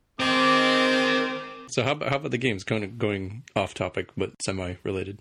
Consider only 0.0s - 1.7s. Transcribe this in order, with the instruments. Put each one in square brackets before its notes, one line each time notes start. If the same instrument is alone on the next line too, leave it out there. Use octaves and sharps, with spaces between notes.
[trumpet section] G#3 D6 [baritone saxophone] C4 [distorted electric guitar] A#4 D#5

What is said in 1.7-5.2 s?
So how about, how about the games? Going going off topic, but semi related.